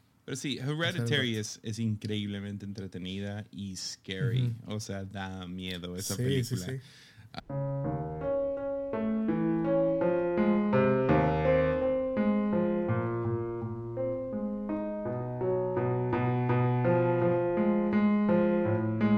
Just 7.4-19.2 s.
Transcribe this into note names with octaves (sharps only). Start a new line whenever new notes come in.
C#3
D#2
C#4
C#4
A3
E3
C#4
F3
G#3
C3
D#2
C4
C4
G#3
F3
A#2
A#2
A#2
C4
G#3
D#4
B2
F#3
B2
B2
B2
F3
F3
G#3
G#3
F3
A2
G#3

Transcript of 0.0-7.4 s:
Pero sí, Hereditary es, es, increíblemente entretenida y scary. O sea, da miedo esa película. Sí, sí.